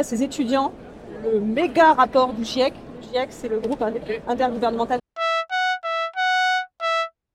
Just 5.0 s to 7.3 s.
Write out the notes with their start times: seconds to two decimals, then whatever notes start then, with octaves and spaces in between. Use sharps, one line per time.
5.18 E5
5.51 F#5
5.84 E5
6.16 F#5
6.81 E5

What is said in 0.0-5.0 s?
ses étudiants le méga rapport du GIEC. Le GIEC, c'est le groupe intergouvernemental